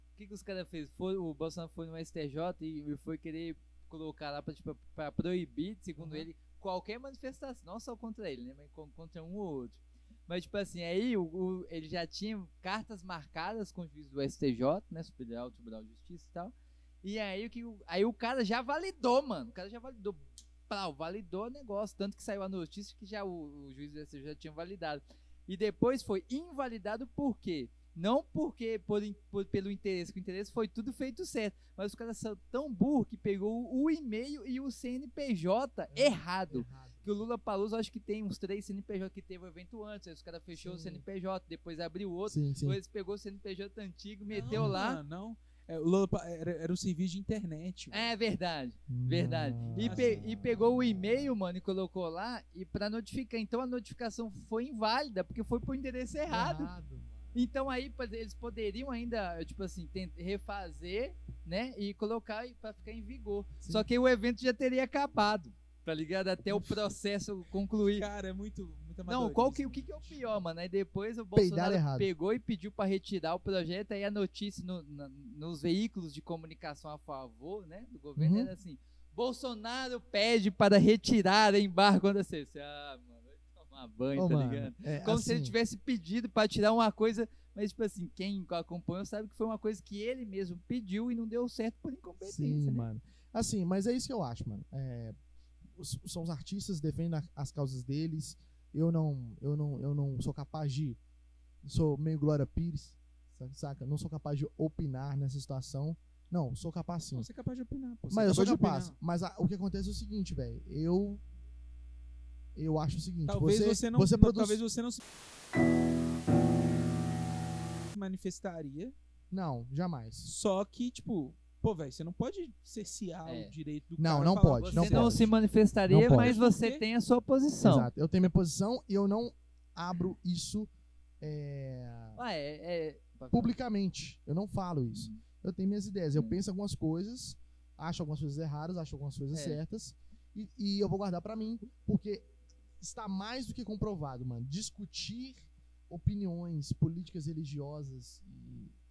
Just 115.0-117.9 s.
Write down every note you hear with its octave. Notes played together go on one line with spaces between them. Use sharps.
E2 B2 E4 B6
E2 A#2 D#3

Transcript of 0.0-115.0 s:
O que, que os caras fez? Foi, o Bolsonaro foi no STJ e, e foi querer colocar lá pra, tipo, pra proibir, segundo Uhum. ele, qualquer manifestação. Não só contra ele, né? Mas con- contra um ou outro. Mas, tipo assim, aí o, o- ele já tinha cartas marcadas com o juiz do STJ, né? Superior Tribunal de Justiça e tal. E aí o, que, aí o cara já validou, mano. O cara já validou. Plau, validou o negócio. Tanto que saiu a notícia que já o, o juiz do STJ já tinha validado. E depois foi invalidado por quê? Não porque por, por- pelo interesse, que o interesse foi tudo feito certo. Mas os caras são tão burros que pegou o e-mail e o CNPJ errado. Errado. Que o Lula Paluso acho que tem uns três CNPJ que teve o evento antes. Aí os caras fechou o Sim. CNPJ, depois abriu outro. Sim, sim. Depois pegou o CNPJ antigo, meteu não, lá. Não, não. É, o era, era um serviço de internet. mano. É verdade, verdade. E, pe- e pegou o e-mail, mano, e colocou lá e para notificar. Então a notificação foi inválida porque foi pro endereço errado. mano. Então aí eles poderiam ainda, tipo assim, refazer, né, e colocar para ficar em vigor. Sim. Só que o evento já teria acabado, tá ligado? Até o processo concluir. Cara, é muito Não, qual que, o que, que é o pior, mano? Aí depois o Bolsonaro pegou e pediu pra retirar o projeto, aí a notícia no- na- nos veículos de comunicação a favor, né, do governo Uhum. era assim: Bolsonaro pede para retirar embargo da CC. Ah, mano, vai tomar banho, Ô, tá mano, ligado? é, Como se ele assim, tivesse pedido pra tirar uma coisa, mas tipo assim, quem acompanhou sabe que foi uma coisa que ele mesmo pediu e não deu certo por incompetência, Sim, né? mano. Assim, mas é isso que eu acho, mano. É, os- são os artistas defendem as causas deles. Eu não, eu não, eu não sou capaz de sou meio Glória Pires, sa- saca? Não sou capaz de opinar nessa situação. Não, sou capaz sim. Você é capaz de opinar. Pô. Você Mas é eu sou capaz opinar. Mas a- o que acontece é o seguinte, velho. Eu eu acho o seguinte, Talvez você, você, não, você não- produz talvez você não se